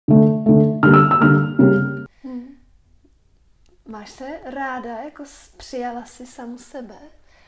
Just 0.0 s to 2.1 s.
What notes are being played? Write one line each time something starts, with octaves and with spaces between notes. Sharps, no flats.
D3 A3
D3 A3
D3 G3 A#3 F6
E6
E6
D3 G3 A#3 F6
C#3 G3 A#3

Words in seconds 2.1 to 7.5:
Hmm. Máš se ráda, jako přijala si samu sebe?